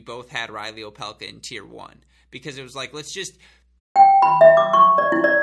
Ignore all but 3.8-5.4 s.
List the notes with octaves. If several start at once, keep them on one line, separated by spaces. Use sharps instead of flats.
G5
B5
E5
D6
C#6
D5
E4
D5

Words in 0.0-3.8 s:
both had Reilly Opelka in tier one because it was like let's just